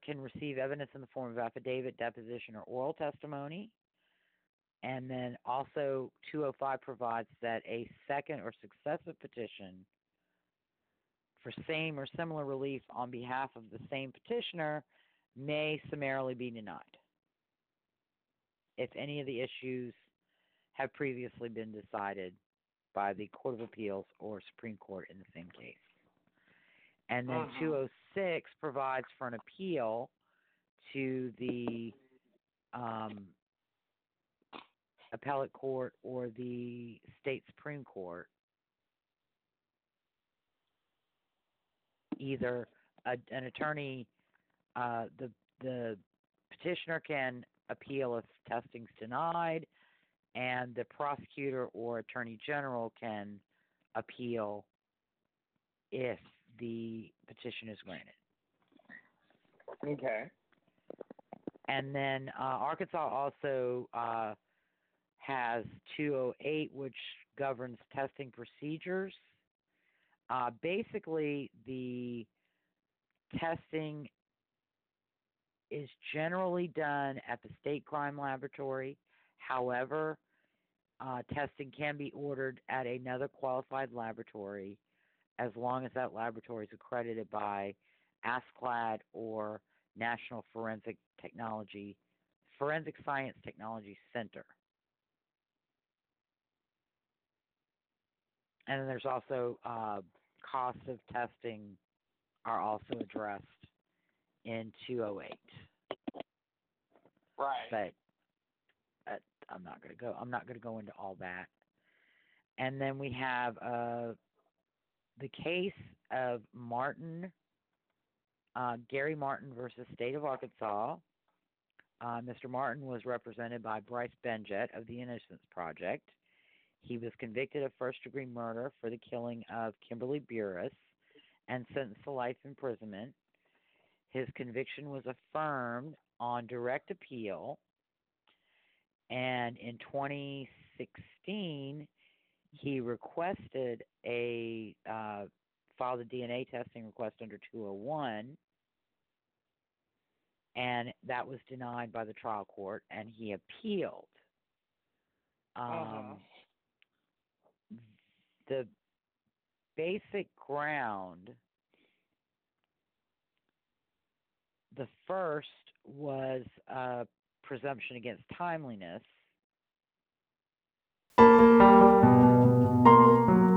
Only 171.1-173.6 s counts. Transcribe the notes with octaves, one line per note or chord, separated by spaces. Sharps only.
A#3 A5 B5
A#3
G3
G3
B2
B2
B2
B2
A#3 A#5 C6
A#3
F#3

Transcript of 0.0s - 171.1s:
can receive evidence in the form of affidavit, deposition, or oral testimony. And then also 205 provides that a second or successive petition for same or similar relief on behalf of the same petitioner may summarily be denied if any of the issues have previously been decided by the Court of Appeals or Supreme Court in the same case. And then Mhm. 206 provides for an appeal to the um, appellate court or the state supreme court, either a, an attorney, uh, the the petitioner can appeal if testing's denied, and the prosecutor or attorney general can appeal if the petition is granted. Okay. And then uh, Arkansas also uh, has 208, which governs testing procedures. Uh, basically, the testing is generally done at the state crime laboratory. However, uh, testing can be ordered at another qualified laboratory as long as that laboratory is accredited by ASCLD or National Forensic Technology Forensic Science Technology Center. And then there's also uh, costs of testing are also addressed in 208. Right. But uh, I'm not going to go. I'm not going to go into all that. And then we have uh, the case of Martin, uh, Gary Martin versus State of Arkansas. Uh, Mr. Martin was represented by Bryce Benjet of the Innocence Project. He was convicted of first degree murder for the killing of Kimberly Burris and sentenced to life imprisonment. His conviction was affirmed on direct appeal, and in 2016, he requested a uh, filed a DNA testing request under 201, and that was denied by the trial court, and he appealed. Um, Uh-huh. The basic ground, the first was uh, presumption against timeliness.